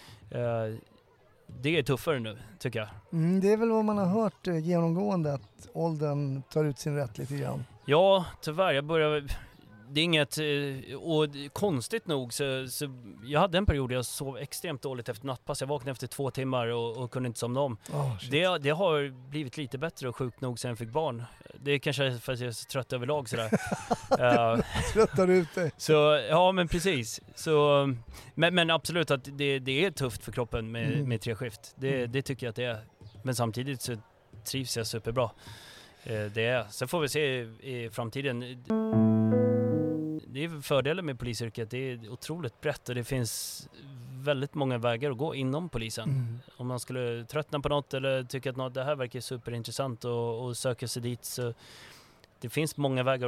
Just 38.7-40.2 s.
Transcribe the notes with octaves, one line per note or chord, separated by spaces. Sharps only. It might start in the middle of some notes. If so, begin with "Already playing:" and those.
Already playing: A3
A2
B3
D#3